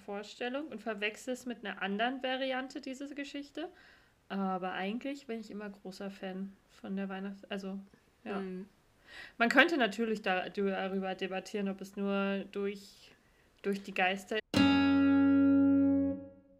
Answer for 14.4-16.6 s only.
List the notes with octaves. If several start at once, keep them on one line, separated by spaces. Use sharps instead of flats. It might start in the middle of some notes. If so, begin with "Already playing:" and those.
F#2 C#4